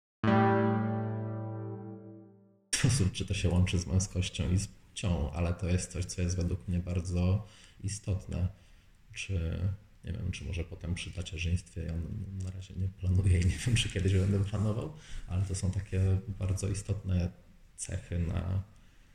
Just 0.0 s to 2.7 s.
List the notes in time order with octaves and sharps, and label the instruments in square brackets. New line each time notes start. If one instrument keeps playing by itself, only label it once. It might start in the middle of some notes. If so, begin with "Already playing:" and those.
[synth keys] A2 G3